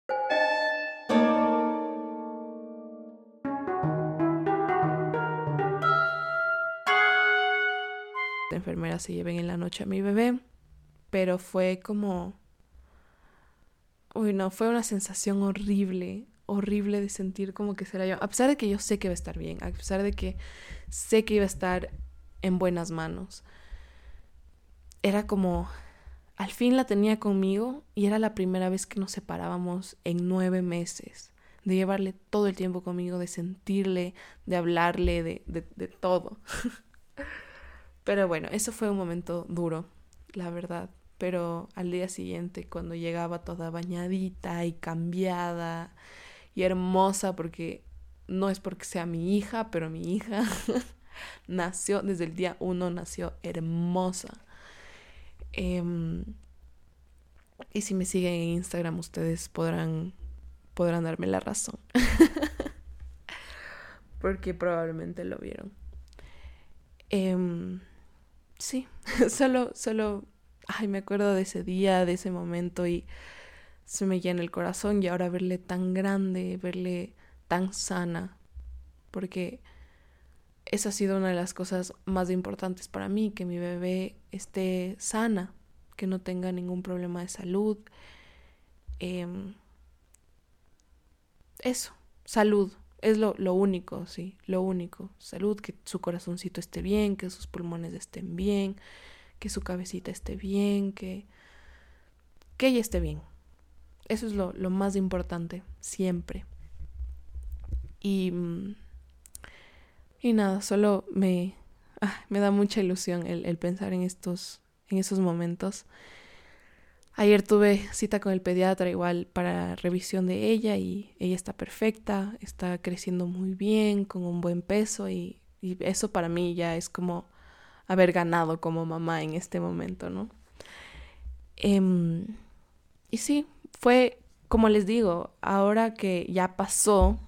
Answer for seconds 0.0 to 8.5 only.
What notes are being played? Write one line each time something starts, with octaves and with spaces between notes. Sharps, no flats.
C5 G#5
D4 D#5 G5 A5
A3 A#3 D#4 C#5 D5 A5
C#4
F#4
D#3
E4
G4
F#4
D#3
A#4
D3
G4
E5 F6
G#4 F#5 C#6 F6
C6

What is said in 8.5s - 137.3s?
enfermeras se lleven en la noche a mi bebé, pero fue como... Uy, no, fue una sensación horrible, horrible de sentir como que será yo, a pesar de que yo sé que va a estar bien, a pesar de que sé que iba a estar en buenas manos. Era como, al fin la tenía conmigo y era la primera vez que nos separábamos en nueve meses, de llevarle todo el tiempo conmigo, de sentirle, de hablarle, de, de, de todo. Pero bueno, eso fue un momento duro, la verdad. Pero al día siguiente, cuando llegaba toda bañadita y cambiada, y hermosa porque no es porque sea mi hija, pero mi hija nació, desde el día uno nació hermosa. Em, y si me siguen en Instagram ustedes podrán, podrán darme la razón. porque probablemente lo vieron. Em, sí, solo, solo, ay, me acuerdo de ese día, de ese momento y se me llena el corazón y ahora verle tan grande, verle tan sana, porque esa ha sido una de las cosas más importantes para mí, que mi bebé esté sana, que no tenga ningún problema de salud. Em, eso, salud, es lo, lo, único, sí, lo único. Salud, que su corazoncito esté bien, que sus pulmones estén bien, que su cabecita esté bien, que, que ella esté bien. Eso es lo, más importante, siempre. Y, mm, y nada, solo me, ah, me da mucha ilusión el, pensar en estos, en esos momentos. Ayer tuve cita con el pediatra igual para revisión de ella y ella está perfecta, está creciendo muy bien, con un buen peso y, y eso para mí ya es como haber ganado como mamá en este momento, ¿no? Em, y sí, fue, como les digo, ahora que ya pasó